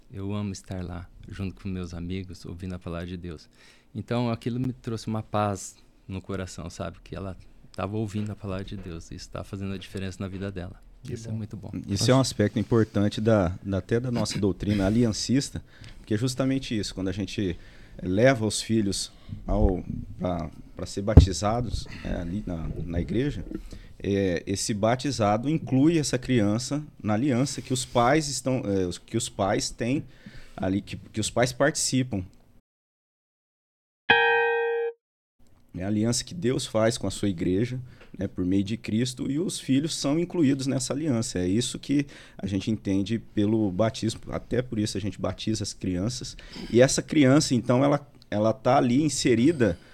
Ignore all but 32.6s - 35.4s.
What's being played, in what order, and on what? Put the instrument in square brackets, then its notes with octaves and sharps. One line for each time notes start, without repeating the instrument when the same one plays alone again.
[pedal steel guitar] A#4 G5 G#5